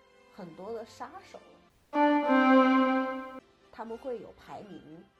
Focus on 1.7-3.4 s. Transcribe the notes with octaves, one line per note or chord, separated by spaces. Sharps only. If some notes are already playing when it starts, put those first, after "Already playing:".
D4
C4